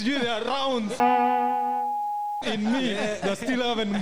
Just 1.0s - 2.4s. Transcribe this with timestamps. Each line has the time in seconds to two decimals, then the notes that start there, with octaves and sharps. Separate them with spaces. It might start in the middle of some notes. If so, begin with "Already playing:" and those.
Already playing: B3 G#5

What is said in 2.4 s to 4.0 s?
in me that still haven't